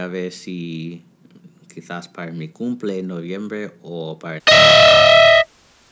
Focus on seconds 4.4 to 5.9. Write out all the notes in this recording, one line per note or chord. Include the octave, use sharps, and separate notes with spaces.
D#5 E5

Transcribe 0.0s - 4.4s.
a ver si quizás para mi cumple en noviembre o para